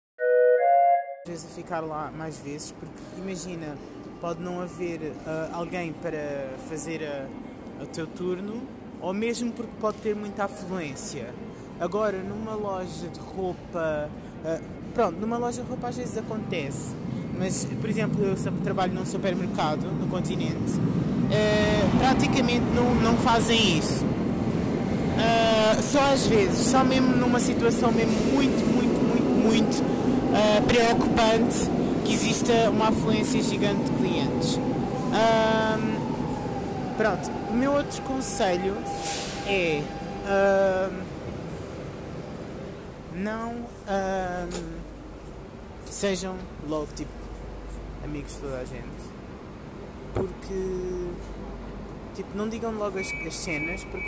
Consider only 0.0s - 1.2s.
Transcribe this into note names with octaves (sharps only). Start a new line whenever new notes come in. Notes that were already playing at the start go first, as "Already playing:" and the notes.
B4 D#5
C#5 F5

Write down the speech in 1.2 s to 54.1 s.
vezes a ficar lá mais vezes, porque imagina, pode não haver uh, alguém para fazer o teu turno, ou mesmo porque pode ter muita afluência. Agora, numa loja de roupa, uh, pronto, numa loja de roupa às vezes acontece, mas, por exemplo, eu trabalho num supermercado no continente, uh, praticamente não, não fazem isso. Uh, só às vezes, só mesmo numa situação mesmo muito, muito, muito, muito uh, preocupante que exista uma afluência gigante de clientes. pronto, o meu outro conselho é não sejam logo tipo amigos de toda a gente. Porque tipo não digam logo as, as cenas porque